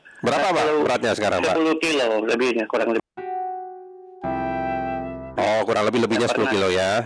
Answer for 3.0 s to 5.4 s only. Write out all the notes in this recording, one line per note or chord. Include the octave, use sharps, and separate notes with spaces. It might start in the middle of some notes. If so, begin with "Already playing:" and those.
F#4 G4
C2 F2 E5 G5